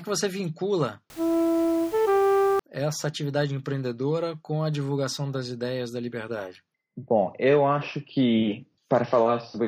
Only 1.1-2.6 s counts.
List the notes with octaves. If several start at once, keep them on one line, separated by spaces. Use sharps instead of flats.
E4
A4
G4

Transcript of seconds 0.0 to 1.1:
é que você vincula